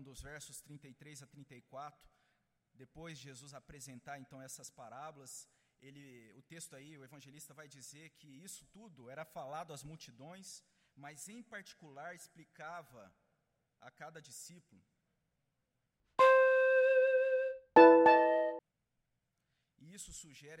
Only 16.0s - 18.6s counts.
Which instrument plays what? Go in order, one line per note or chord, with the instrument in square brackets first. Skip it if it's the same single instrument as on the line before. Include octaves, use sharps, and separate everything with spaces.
[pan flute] C5 [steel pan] C6
[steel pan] E4 B4 A5
[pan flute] D#5 [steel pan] A5